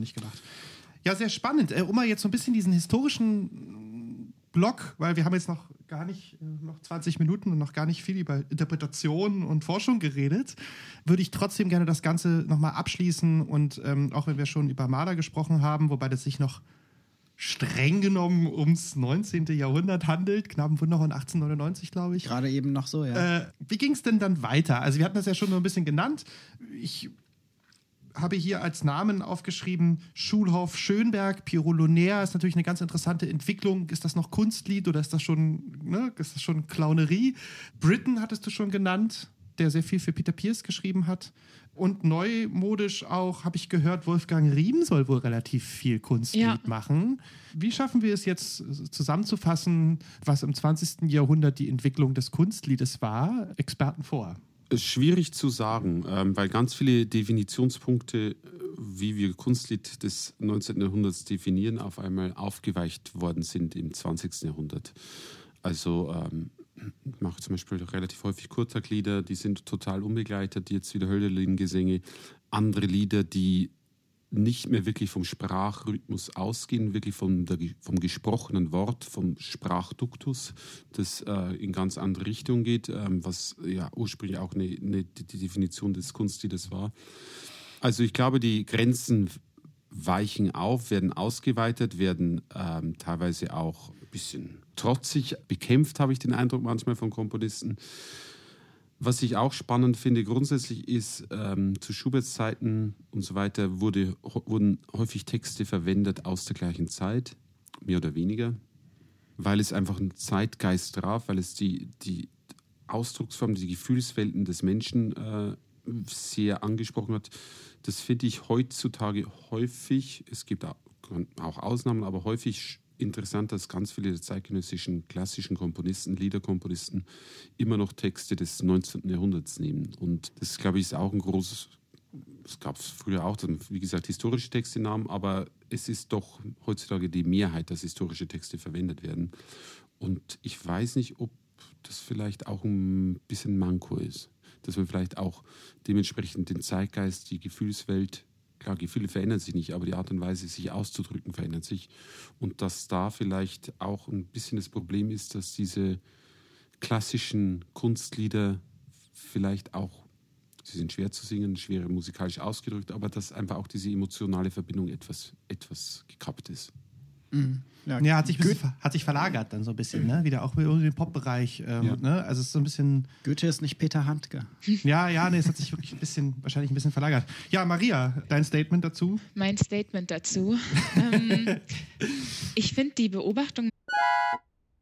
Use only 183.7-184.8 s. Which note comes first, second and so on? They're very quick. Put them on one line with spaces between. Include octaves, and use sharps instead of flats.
F#6 G#5 F5 B5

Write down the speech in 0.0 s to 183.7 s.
nicht gemacht. Ja, sehr spannend. Äh, um mal jetzt so ein bisschen diesen historischen Block, weil wir haben jetzt noch gar nicht, äh, noch 20 Minuten und noch gar nicht viel über Interpretation und Forschung geredet, würde ich trotzdem gerne das Ganze nochmal abschließen und ähm, auch wenn wir schon über Maler gesprochen haben, wobei das sich noch streng genommen ums 19. Jahrhundert handelt, Knabenwunder von 1899, glaube ich. Gerade eben noch so, ja. Äh, wie ging es denn dann weiter? Also wir hatten das ja schon so ein bisschen genannt. Ich habe hier als Namen aufgeschrieben Schulhof Schönberg, Pirolonär ist natürlich eine ganz interessante Entwicklung. Ist das noch Kunstlied oder ist das schon, ne, ist das schon Clownerie? Britain hattest du schon genannt, der sehr viel für Peter Pierce geschrieben hat. Und neumodisch auch, habe ich gehört, Wolfgang Riem soll wohl relativ viel Kunstlied ja. machen. Wie schaffen wir es jetzt zusammenzufassen, was im 20. Jahrhundert die Entwicklung des Kunstliedes war? Experten vor. Schwierig zu sagen, ähm, weil ganz viele Definitionspunkte, äh, wie wir Kunstlied des 19. Jahrhunderts definieren, auf einmal aufgeweicht worden sind im 20. Jahrhundert. Also ähm, ich mache zum Beispiel relativ häufig Kurtaglieder, die sind total unbegleitet, jetzt wieder Hölderlin-Gesänge, andere Lieder, die nicht mehr wirklich vom Sprachrhythmus ausgehen, wirklich vom, der, vom gesprochenen Wort, vom Sprachduktus, das äh, in ganz andere Richtung geht, ähm, was ja ursprünglich auch eine, eine, die Definition des Kunstliedes war. Also ich glaube, die Grenzen weichen auf, werden ausgeweitet, werden ähm, teilweise auch ein bisschen trotzig bekämpft, habe ich den Eindruck manchmal von Komponisten. Was ich auch spannend finde, grundsätzlich ist, ähm, zu Schuberts Zeiten und so weiter wurde, wurden häufig Texte verwendet aus der gleichen Zeit, mehr oder weniger, weil es einfach einen Zeitgeist traf, weil es die, die Ausdrucksform, die Gefühlswelten des Menschen äh, sehr angesprochen hat. Das finde ich heutzutage häufig, es gibt auch Ausnahmen, aber häufig interessant, dass ganz viele der zeitgenössischen klassischen Komponisten, Liederkomponisten immer noch Texte des 19. Jahrhunderts nehmen. Und das, glaube ich, ist auch ein großes, es gab es früher auch, wie gesagt, historische Texte nahmen, aber es ist doch heutzutage die Mehrheit, dass historische Texte verwendet werden. Und ich weiß nicht, ob das vielleicht auch ein bisschen Manko ist. Dass man vielleicht auch dementsprechend den Zeitgeist, die Gefühlswelt klar, Gefühle verändern sich nicht, aber die Art und Weise, sich auszudrücken, verändert sich. Und dass da vielleicht auch ein bisschen das Problem ist, dass diese klassischen Kunstlieder vielleicht auch, sie sind schwer zu singen, schwer musikalisch ausgedrückt, aber dass einfach auch diese emotionale Verbindung etwas, etwas gekappt ist. Mhm. Ja, ja, hat, sich bisschen, hat sich verlagert dann so ein bisschen, ne? Wieder auch in den Pop-Bereich. Ähm, ja. ne? Also es ist so ein bisschen. Goethe ist nicht Peter Handke. Ja, ja, nee, es hat sich wirklich ein bisschen, wahrscheinlich ein bisschen verlagert. Ja, Maria, dein Statement dazu? Mein Statement dazu. ähm, ich finde die Beobachtung